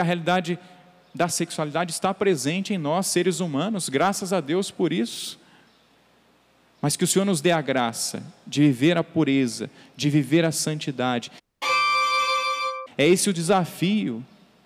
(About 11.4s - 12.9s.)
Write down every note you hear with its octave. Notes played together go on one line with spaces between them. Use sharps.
C5 D6